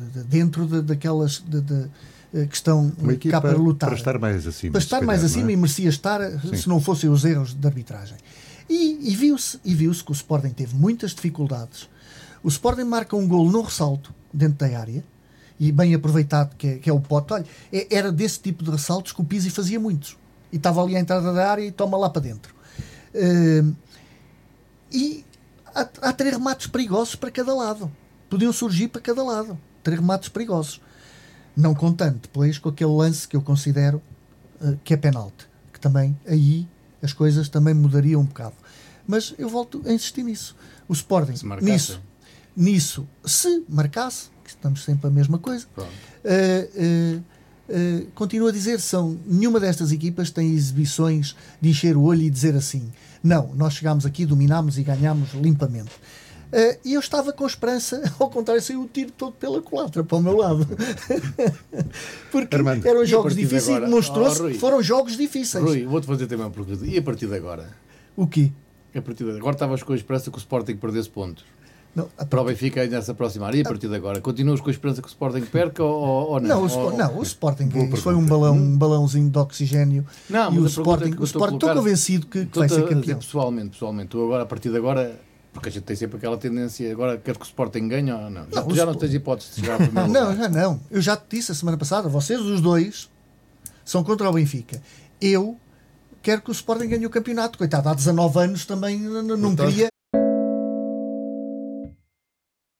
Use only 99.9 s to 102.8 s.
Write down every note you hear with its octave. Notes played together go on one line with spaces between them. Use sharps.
A3 C#4 B4 C#5 E5